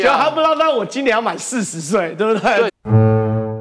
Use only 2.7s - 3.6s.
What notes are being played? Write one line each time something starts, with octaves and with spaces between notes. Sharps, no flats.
A2